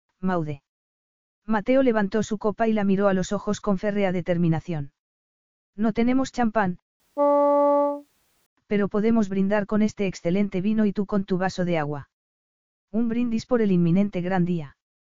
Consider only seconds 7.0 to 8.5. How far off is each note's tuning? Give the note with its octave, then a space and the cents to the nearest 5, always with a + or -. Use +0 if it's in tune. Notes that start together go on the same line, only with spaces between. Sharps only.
D4 -40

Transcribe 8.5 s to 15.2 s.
pero podemos brindar con este excelente vino y tú con tu vaso de agua. Un brindis por el inminente gran día.